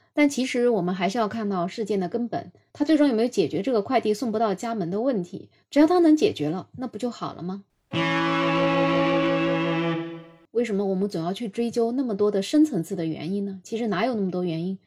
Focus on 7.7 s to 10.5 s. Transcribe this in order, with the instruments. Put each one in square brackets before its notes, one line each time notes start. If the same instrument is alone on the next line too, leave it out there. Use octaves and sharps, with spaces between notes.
[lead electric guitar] E3 [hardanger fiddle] C#4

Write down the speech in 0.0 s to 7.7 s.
但其实我们还是要看到事件的根本，他最终有没有解决这个快递送不到家门的问题？只要他能解决了，那不就好了吗？